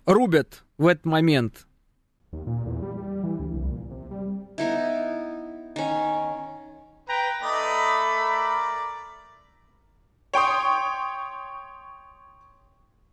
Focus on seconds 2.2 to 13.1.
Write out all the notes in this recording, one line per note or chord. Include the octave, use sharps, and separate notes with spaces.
D#2
A#2
E2
G3
G3
E3
D2
C2
A#2
C3
G3
B3 D#4 E4
D#3 C#4
B4 G5 A#5
A3 D#4 D5 B5 D#6
A#4 D5
C#5 G5 C6 D#6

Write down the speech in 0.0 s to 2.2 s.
рубят в этот момент